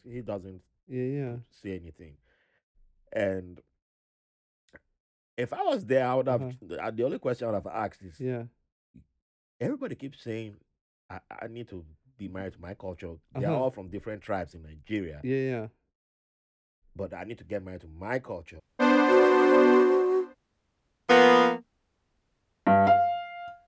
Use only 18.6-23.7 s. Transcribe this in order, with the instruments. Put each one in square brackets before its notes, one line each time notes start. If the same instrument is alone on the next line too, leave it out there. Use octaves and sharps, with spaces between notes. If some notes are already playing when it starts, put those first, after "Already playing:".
[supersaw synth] B3 D4 C5
[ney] F#4
[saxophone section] F3 A#3 B3
[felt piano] G2
F5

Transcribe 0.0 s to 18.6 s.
He doesn't Yeah, yeah. say anything. And if I was there, I would have uh, the only question I would have asked is Yeah. everybody keeps saying I, I need to be married to my culture. They're Uh-huh. all from different tribes in Nigeria. Yeah, yeah. But I need to get married to my culture.